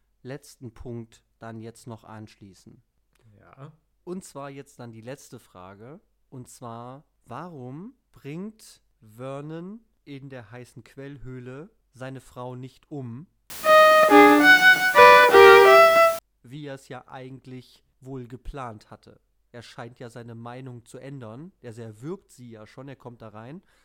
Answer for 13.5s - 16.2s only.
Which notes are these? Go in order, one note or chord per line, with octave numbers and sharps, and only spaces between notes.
D#5
D4 G#4
F#5
B4 D5
G4 A#4
E5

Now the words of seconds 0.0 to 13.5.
letzten Punkt dann jetzt noch anschließen. Ja. Und zwar jetzt dann die letzte Frage. Und zwar, warum bringt Vernon in der heißen Quellhöhle seine Frau nicht um,